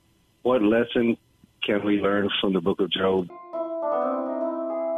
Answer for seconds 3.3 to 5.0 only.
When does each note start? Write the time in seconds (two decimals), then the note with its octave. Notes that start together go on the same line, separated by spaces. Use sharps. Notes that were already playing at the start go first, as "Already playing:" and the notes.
Already playing: F4
3.53 E4
3.82 D4
3.92 B3
4.02 C4
4.11 E4
4.26 D#4
4.41 E4
4.70 G#4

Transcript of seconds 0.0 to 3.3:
What lesson can we learn from the Book of Job?